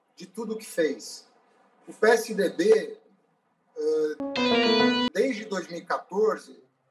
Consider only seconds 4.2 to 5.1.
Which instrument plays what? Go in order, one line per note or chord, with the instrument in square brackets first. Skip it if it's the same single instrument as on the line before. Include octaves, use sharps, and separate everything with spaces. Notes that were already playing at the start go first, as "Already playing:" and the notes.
Already playing: [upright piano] C#4
[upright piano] B3 [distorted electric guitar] C5
[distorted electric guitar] B4
[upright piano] A#3
[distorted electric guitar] A#4
[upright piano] A3 [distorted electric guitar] B4
[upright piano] B3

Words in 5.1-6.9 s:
desde 2014,